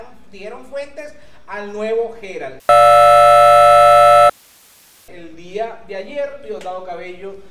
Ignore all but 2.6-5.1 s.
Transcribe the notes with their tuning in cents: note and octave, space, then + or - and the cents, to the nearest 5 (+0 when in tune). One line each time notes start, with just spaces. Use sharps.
D5 +0 F5 +20 E6 +0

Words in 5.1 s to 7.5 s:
El día de ayer, Diosdado Cabello